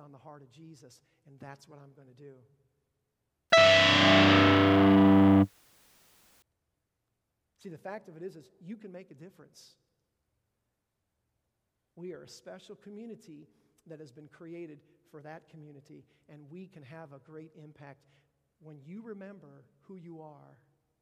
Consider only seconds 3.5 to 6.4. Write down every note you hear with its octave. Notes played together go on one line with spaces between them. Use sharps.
G2 E5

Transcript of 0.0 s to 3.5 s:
on the heart of Jesus, and that's what I'm going to do.